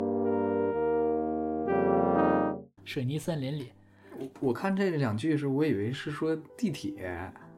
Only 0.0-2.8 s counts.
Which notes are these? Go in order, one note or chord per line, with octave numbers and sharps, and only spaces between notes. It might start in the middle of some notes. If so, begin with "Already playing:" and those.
Already playing: G2 G3 A#3
A#4
D#2 D#3 A#3
F2 C#3 G3 A#3 G4
D#4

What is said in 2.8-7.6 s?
水泥森林里。我我看这两句是，我以为是说地铁，